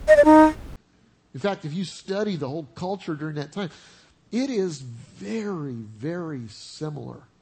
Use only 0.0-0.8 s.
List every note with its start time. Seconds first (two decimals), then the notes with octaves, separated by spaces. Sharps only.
0.08 D#5
0.16 D5
0.25 D#4